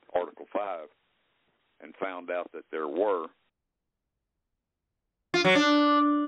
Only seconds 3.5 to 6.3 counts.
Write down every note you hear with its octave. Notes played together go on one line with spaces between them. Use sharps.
F4
F#3
D4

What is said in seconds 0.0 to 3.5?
Article 5 and found out that there were.